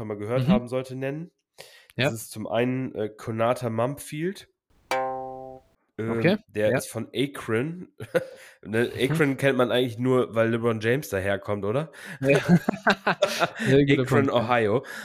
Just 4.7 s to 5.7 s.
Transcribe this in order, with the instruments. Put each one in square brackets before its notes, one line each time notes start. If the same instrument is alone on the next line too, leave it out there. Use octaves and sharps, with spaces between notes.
[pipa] C3